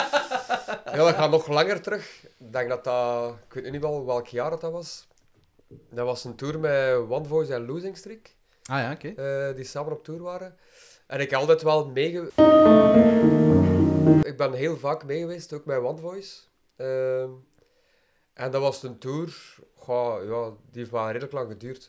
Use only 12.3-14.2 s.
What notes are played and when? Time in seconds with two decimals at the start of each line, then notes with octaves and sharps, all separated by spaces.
12.38 D#4
12.65 A3
12.94 A#3
13.22 D#3
13.50 F#2
13.78 D#3
14.07 D#3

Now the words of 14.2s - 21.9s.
Ik ben heel vaak mee geweest, ook met One Voice. Ehm, en dat was een tour... Goh, ja, die heeft redelijk lang geduurd.